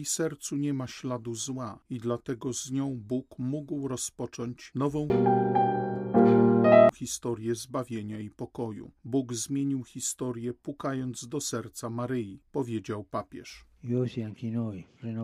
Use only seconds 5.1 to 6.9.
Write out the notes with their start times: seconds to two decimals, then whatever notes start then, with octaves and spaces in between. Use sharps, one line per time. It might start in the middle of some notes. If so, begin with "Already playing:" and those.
Already playing: B2 G3 A#3
5.26 G5
5.55 G5
6.14 A#2 G3 A#3
6.64 D#5
6.72 E5